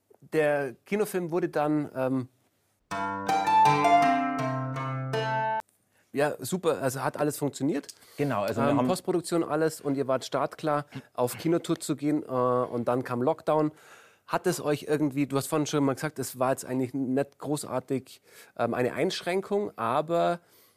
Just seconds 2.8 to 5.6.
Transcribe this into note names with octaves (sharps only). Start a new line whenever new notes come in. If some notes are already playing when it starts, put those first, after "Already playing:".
G2
G2 G5
A5
D3 G5
F5
C4
C3
C3
A3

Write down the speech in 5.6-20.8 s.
ja super, also hat alles funktioniert. Genau, also ähm, Postproduktion alles und ihr wart startklar auf Kinotour zu gehen äh, und dann kam Lockdown. Hat es euch irgendwie, du hast vorhin schon mal gesagt, es war jetzt eigentlich nicht großartig ähm, eine Einschränkung, aber